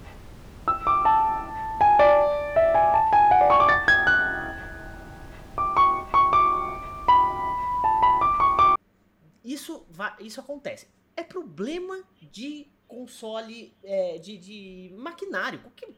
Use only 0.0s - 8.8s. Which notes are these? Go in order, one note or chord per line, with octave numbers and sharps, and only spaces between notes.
E6
D6
A5
G#5
D5
E5
G#5
A5
G#5
F#5
D5
C#6
D6
A6
G#6
F#6
D6
C#6
C#6
D6
B5
A5
B5
D6
C#6
D6